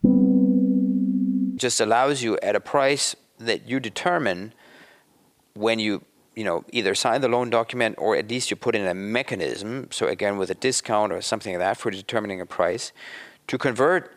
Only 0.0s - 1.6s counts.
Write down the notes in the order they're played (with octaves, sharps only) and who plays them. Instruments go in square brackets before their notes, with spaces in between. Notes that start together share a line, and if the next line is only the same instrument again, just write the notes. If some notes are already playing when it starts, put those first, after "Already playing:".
[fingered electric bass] G3 B3 C4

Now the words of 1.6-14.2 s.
just allows you at a price that you determine when you you know either sign the loan document or at least you put in a mechanism so again with a discount or something like that for determining a price to convert